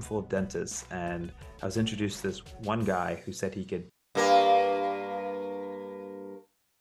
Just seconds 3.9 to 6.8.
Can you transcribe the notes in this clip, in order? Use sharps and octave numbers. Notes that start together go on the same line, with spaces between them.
G2 A#3 A#4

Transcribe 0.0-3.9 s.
full of dentists and I was introduced to this one guy who said he could